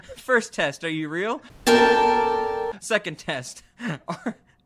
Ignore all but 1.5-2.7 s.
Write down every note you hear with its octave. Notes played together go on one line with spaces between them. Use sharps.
A4 A#4 D5 G5 A5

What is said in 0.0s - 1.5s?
First test, are you real?